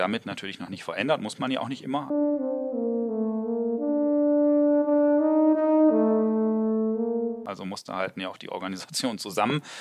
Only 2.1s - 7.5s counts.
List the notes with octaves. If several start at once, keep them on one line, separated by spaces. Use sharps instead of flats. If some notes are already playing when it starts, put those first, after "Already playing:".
Already playing: D4
C4
A#3
A3
A#3
D4
D4
D#4
D#4
A3
A#3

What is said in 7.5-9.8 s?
Also Muster halten ja auch die Organisation zusammen,